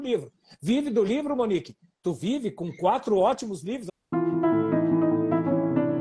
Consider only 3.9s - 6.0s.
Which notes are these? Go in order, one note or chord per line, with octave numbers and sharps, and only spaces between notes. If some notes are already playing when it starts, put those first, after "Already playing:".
E3 F4
E3
E4
A2
E3 D#4
E3
D#4
A2
E3 E4
C#4
E3
C3
D4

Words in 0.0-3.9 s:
livro. Vive do livro, Monique. Tu vive com quatro ótimos livros.